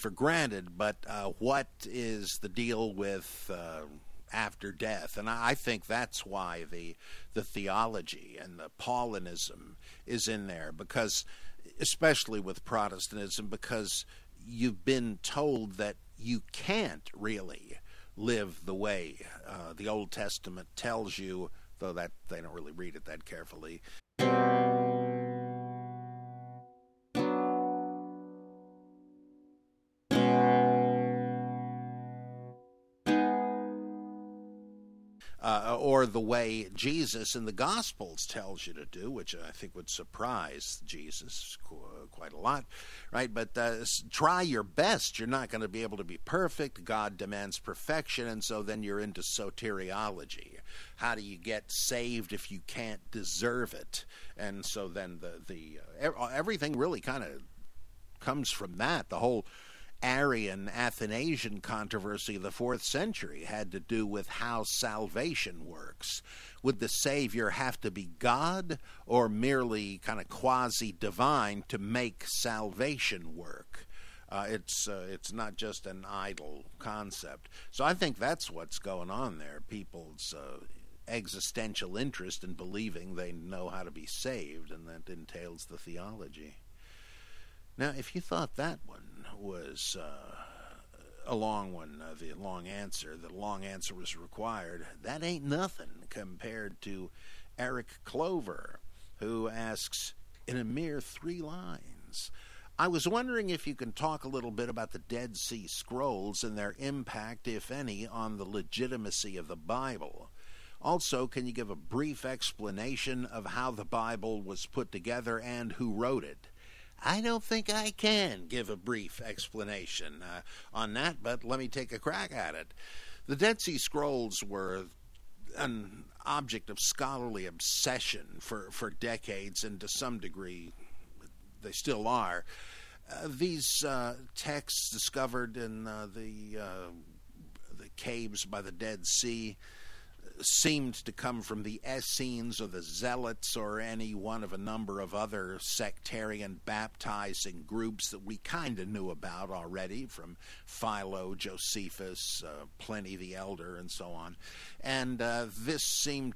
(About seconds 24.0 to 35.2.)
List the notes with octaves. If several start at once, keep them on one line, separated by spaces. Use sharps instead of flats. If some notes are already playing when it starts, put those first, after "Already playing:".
B2 G3 C4
F#3 B3 D4
B2 G#3 C#4
G#3 B3 D#4 G#4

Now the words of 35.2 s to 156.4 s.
uh, or the way Jesus in the Gospels tells you to do, which I think would surprise Jesus quite a lot, right? But uh, try your best. You're not going to be able to be perfect. God demands perfection, and so then you're into soteriology. How do you get saved if you can't deserve it? And so then the the uh, everything really kind of comes from that. The whole Arian Athanasian controversy of the fourth century had to do with how salvation works. Would the Savior have to be God or merely kind of quasi divine to make salvation work? Uh, it's uh, it's not just an idle concept. So I think that's what's going on there. People's uh, existential interest in believing they know how to be saved, and that entails the theology. Now, if you thought that one was uh, a long one, uh, the long answer, the long answer was required, that ain't nothing compared to Eric Clover, who asks in a mere three lines. I was wondering if you can talk a little bit about the Dead Sea Scrolls and their impact, if any, on the legitimacy of the Bible. Also, can you give a brief explanation of how the Bible was put together and who wrote it? I don't think I can give a brief explanation uh, on that, but let me take a crack at it. The Dead Sea Scrolls were an object of scholarly obsession for, for decades, and to some degree, they still are. Uh, these uh, texts discovered in uh, the uh, the caves by the Dead Sea seemed to come from the Essenes or the Zealots or any one of a number of other sectarian baptizing groups that we kind of knew about already from Philo, Josephus, uh, Pliny the Elder, and so on. And uh, this seemed